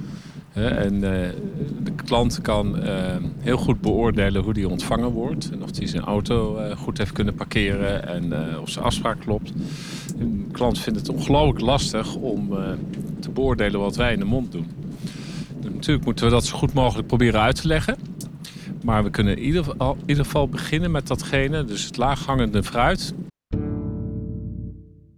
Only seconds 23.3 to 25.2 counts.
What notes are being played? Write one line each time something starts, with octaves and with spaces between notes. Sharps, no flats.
A#1 F#2 A2 D3